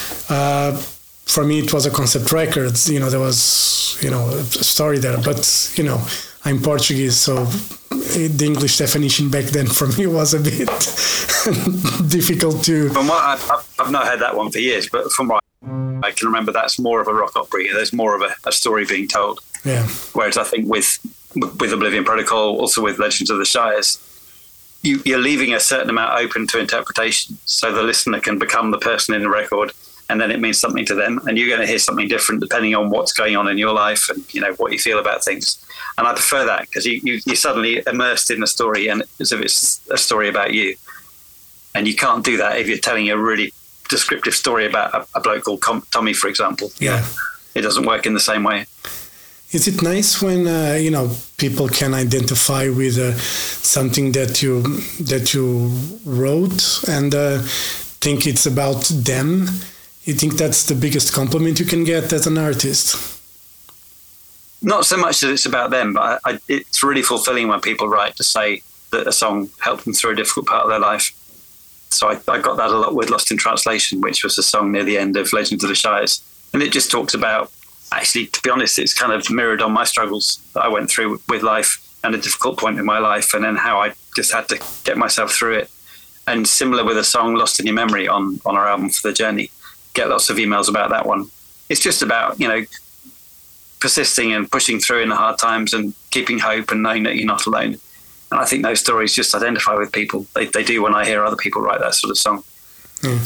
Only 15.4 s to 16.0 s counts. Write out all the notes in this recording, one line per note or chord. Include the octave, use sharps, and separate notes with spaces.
C3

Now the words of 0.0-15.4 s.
uh, for me it was a concept record you know there was you know a story there but you know i'm portuguese so the english definition back then for me was a bit difficult to from what I've, I've, not heard that one for years but from what